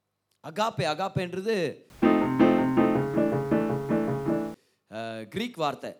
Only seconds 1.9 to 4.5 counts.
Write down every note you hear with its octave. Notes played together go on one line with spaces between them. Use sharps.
F3 A3 C4 D#4
C3
F3 A3 C4 D#4
C3
F3 A3 C4 D#4
C#3
E3 A3 D4
C#3
E3 A3 D4
C#3
E3 A3 D4
C#3
E3 A3 D4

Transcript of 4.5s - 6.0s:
Greek Greek வார்த்தை.